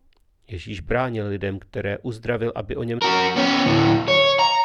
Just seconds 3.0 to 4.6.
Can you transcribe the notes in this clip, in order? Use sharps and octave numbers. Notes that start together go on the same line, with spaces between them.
F#4 A#4
B3 C#4
D2 A2
C#5
A#5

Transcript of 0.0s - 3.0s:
Ježíš bránil lidem, které uzdravil, aby o něm